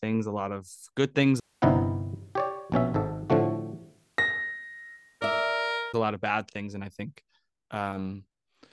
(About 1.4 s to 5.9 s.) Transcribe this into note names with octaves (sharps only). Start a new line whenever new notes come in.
G1 G2 C3 D#4 E4 F#5
G4 C#5 D5
A#1 B2 C#4 E5
G#1 G#2 A4
A2 D3 F3 A3 F#4
A#6
A#4 D5 E5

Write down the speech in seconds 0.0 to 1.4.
things, a lot of good things,